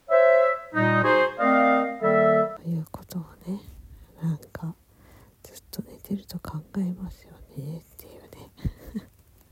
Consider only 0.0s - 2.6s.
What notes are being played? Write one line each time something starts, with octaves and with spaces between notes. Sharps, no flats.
C5 C#5 E5
A#2 G3 D#4
D#4 F#4 G#4 C5
A3 C4 A#4 D5 D#5 F5
D#3 G3 A#3 A4 E5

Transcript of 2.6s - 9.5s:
ということをねなんかずっと寝てると考えますよね。っていうね。